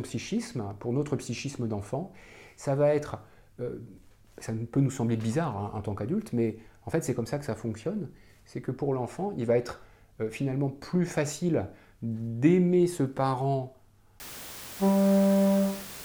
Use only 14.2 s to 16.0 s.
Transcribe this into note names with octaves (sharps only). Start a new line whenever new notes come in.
G3